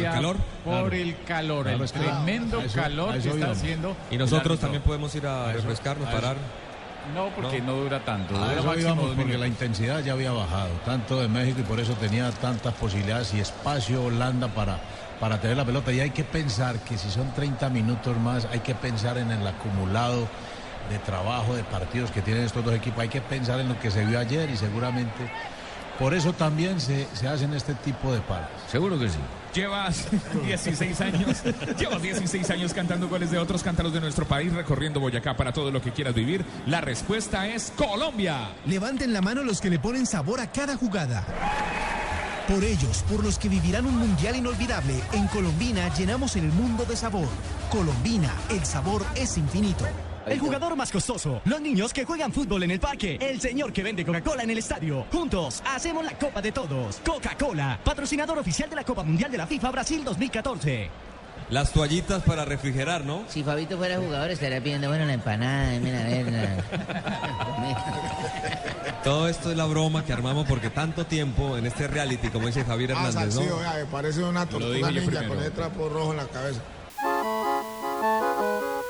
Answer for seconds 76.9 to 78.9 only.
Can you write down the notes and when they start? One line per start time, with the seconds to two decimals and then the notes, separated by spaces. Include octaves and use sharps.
76.98 G#5
77.02 C#4 F4 G#4 A5
77.22 A3 B5
77.42 C#4 F4 G#4
77.61 A3
77.81 C#4 F4 G#4
78.01 A3 A5
78.20 C#4 F4 G#4 B4
78.40 G#3 B4
78.60 C#4 G#4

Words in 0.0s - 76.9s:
¿Por el calor? Por Claro. el calor, Claro, el tremendo eso- calor que está haciendo. Y nosotros también podemos ir a, refrescarnos, a parar. No, porque no, dura tanto. A Dura eso íbamos porque la intensidad ya había bajado, tanto de México y por eso tenía tantas posibilidades y espacio Holanda para, para tener la pelota. Y hay que pensar que si son 30 minutos más, hay que pensar en el acumulado de trabajo, de partidos que tienen estos dos equipos. Hay que pensar en lo que se vio ayer y seguramente por eso también se, se hacen este tipo de paros. Seguro que sí. Llevas 16 años, llevas 16 años cantando goles de otros cántaros de nuestro país, recorriendo Boyacá para todo lo que quieras vivir. La respuesta es Colombia. Levanten la mano los que le ponen sabor a cada jugada. Por ellos, por los que vivirán un mundial inolvidable, en Colombina llenamos el mundo de sabor. Colombina, el sabor es infinito. El jugador más costoso, los niños que juegan fútbol en el parque, el señor que vende Coca-Cola en el estadio. Juntos hacemos la Copa de Todos. Coca-Cola, patrocinador oficial de la Copa Mundial de la FIFA Brasil 2014. Las toallitas para refrigerar, ¿no? Si Fabito fuera jugador estaría pidiendo, bueno, la empanada, mira, a ver, la- Todo esto es la broma que armamos porque tanto tiempo en este reality, como dice Javier Ah, Hernández, sí, ¿no? oiga, me parece una tortuga ninja con ese trapo rojo en la cabeza.